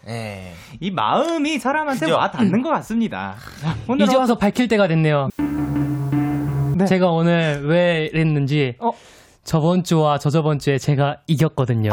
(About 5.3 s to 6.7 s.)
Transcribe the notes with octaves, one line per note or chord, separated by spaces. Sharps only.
D2 D4
C#3 D4
C#3 D4
C#3
C#3 D4
D2
C#3